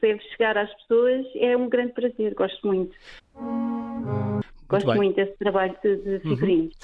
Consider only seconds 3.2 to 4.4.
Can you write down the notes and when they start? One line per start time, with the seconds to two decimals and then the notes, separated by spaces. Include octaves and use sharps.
3.37 A#3 C#4
4.05 G#2 C3 G#3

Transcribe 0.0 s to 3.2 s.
deve chegar às pessoas é um grande prazer, gosto muito.